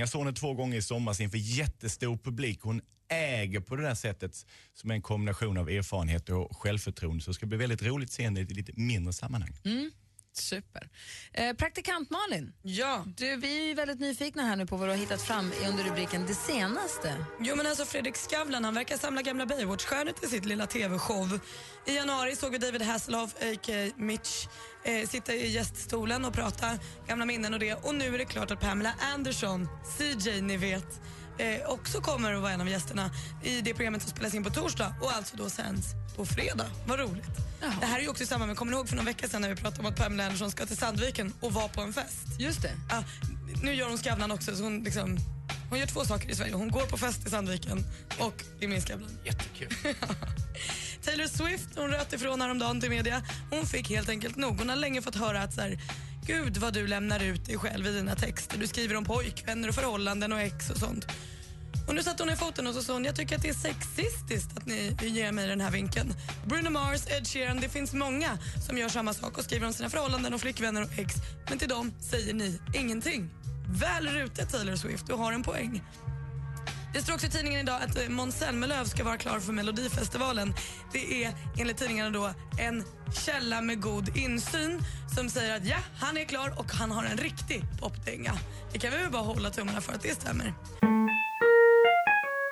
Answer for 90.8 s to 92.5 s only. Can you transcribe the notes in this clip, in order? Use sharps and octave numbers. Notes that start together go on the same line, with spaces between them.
A3
A5
A#4
F5
G#5
C#5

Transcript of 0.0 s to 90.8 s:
Jag såg henne två gånger i somras inför jättestor publik. Hon äger på det där sättet som är en kombination av erfarenhet och självförtroende. Så det ska bli väldigt roligt att se henne i lite mindre sammanhang. Super. Eh, praktikant Malin, Ja. du, vi är väldigt nyfikna här nu på vad du har hittat fram under rubriken Det senaste. Jo men alltså Fredrik Skavlan han verkar samla gamla Baywatch-stjärnor till sitt lilla TV-show. I januari såg vi David Hasselhoff, a.k.a. Mitch, eh, sitta i gäststolen och prata gamla minnen och det. Och nu är det klart att Pamela Anderson, CJ ni vet, eh, också kommer att vara en av gästerna i det programmet som spelas in på torsdag och alltså då sänds på fredag. Vad roligt. Det här är ju också i samband med, kommer ni ihåg för någon vecka sedan när vi pratade om att Pamela Anderson ska till Sandviken och vara på en fest? Just det. Ja, nu gör hon Skavlan också så hon liksom hon gör två saker i Sverige. Hon går på fest i Sandviken och är med i Skavlan. Jättekul. Taylor Swift hon röt ifrån häromdagen till media. Hon fick helt enkelt nog. Hon har länge fått höra att så här, Gud vad du lämnar ut dig själv i dina texter. Du skriver om pojkvänner och förhållanden och ex och sånt. Och nu satte hon ner foten och så sa hon, jag tycker att det är sexistiskt att ni ger mig den här vinkeln. Bruno Mars, Ed Sheeran, det finns många som gör samma sak och skriver om sina förhållanden och flickvänner och ex. Men till dem säger ni ingenting. Väl rutet Taylor Swift, du har en poäng. Det står också i tidningen idag att eh, Måns Zelmerlöw ska vara klar för Melodifestivalen. Det är enligt tidningarna då en källa med god insyn som säger att ja, han är klar och han har en riktig popdänga. Det kan vi väl bara hålla tummarna för att det stämmer.